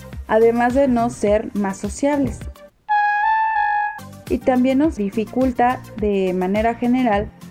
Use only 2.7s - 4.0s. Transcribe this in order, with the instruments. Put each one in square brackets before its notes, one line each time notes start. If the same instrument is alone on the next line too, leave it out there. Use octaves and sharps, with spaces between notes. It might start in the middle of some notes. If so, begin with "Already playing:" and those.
[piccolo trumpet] G#5
A5
G#5